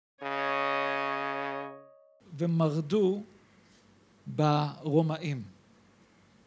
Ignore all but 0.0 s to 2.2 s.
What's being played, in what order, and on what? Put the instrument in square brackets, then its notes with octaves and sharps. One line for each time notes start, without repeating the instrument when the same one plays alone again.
[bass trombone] C#3 [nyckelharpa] C#5 D#5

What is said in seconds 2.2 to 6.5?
ומרדו ברומאים.